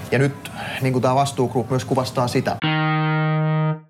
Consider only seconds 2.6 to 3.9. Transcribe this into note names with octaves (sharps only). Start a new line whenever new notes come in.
D#3